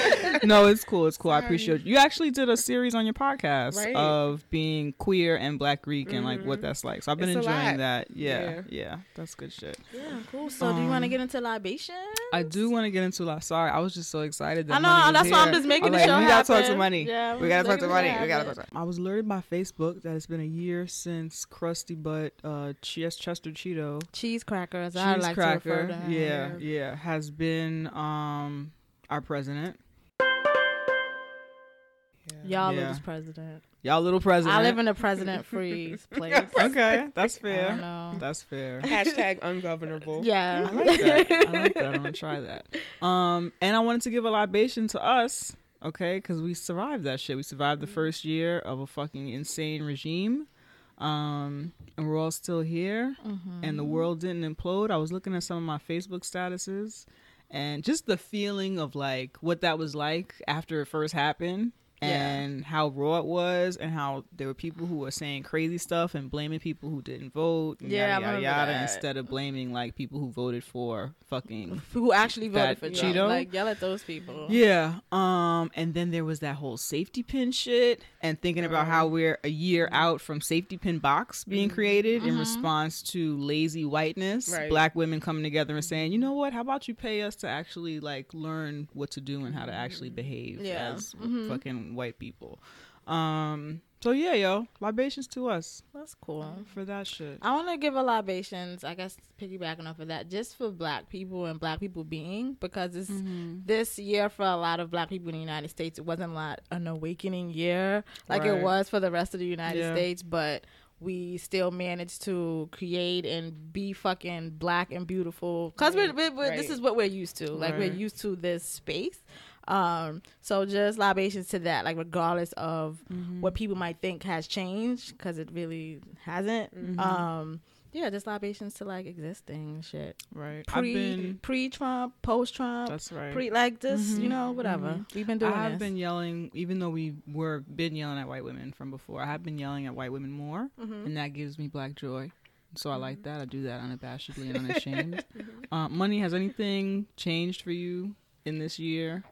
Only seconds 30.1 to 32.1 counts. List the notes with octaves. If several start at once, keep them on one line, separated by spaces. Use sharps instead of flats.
C5
D5
C5
C5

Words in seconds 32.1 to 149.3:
Y'all Yeah. live president. Y'all little president. I live in a president-free place. Okay, that's I fair. don't know. That's fair. Hashtag ungovernable. Yeah. I like that. I like that. I'm gonna try that. Um, and I wanted to give a libation to us, okay, because we survived that shit. We survived the first year of a fucking insane regime. Um, and we're all still here, and the world didn't implode. I was looking at some of my Facebook statuses, and just the feeling of like what that was like after it first happened. Yeah. And how raw it was, and how there were people who were saying crazy stuff and blaming people who didn't vote, and Yeah, yada yada yada, that. instead of blaming like people who voted for fucking Who actually voted for Trump? Cheeto? Like yell at those people. yeah. Um, and then there was that whole safety pin shit, and thinking about how uh-huh. we're a year out from safety pin box being mm-hmm. created in uh-huh. response to lazy whiteness. Right. Black women coming together and saying, you know what? How about you pay us to actually like learn what to do and how to actually mm-hmm. behave Yeah. as mm-hmm. fucking white people. Um. So yeah, yo, libations to us That's cool. for that shit. I want to give a libations, I guess, piggybacking off of that, just for black people and black people being, because this this year for a lot of black people in the United States, it wasn't like an awakening year like Right. it was for the rest of the United Yeah. States, but we still managed to create and be fucking black and beautiful because we're, we're, we're- this is what we're used to like we're used to this space um so just libations to that like regardless of what people might think has changed because it really hasn't um yeah just libations to like existing shit Right. Pre been. pre trump post trump That's right. pre like this you know whatever we've been doing I have this been yelling, even though we were been yelling at white women from before. I have been yelling at white women more, Mm-hmm. and that gives me black joy. So I like that. I do that unabashedly and unashamed. uh, money, has anything changed for you in this year?